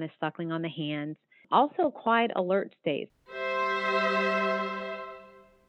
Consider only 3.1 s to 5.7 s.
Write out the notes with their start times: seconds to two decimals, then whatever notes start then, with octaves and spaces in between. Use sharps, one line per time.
3.28 G3 C5 E5